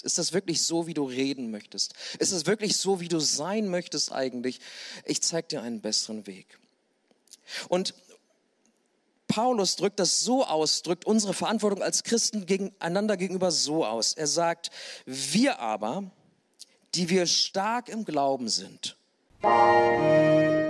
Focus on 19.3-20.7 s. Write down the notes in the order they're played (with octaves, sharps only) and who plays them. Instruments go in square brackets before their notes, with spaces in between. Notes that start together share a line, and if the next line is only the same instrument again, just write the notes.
[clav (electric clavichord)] A#2 G#3 [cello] F4 A#4
[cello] D#3 D#5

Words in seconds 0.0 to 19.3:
Ist das wirklich so, wie du reden möchtest? Ist es wirklich so, wie du sein möchtest eigentlich? Ich zeige dir einen besseren Weg. Und Paulus drückt das so aus, drückt unsere Verantwortung als Christen gegeneinander gegenüber so aus. Er sagt, wir aber, die wir stark im Glauben sind,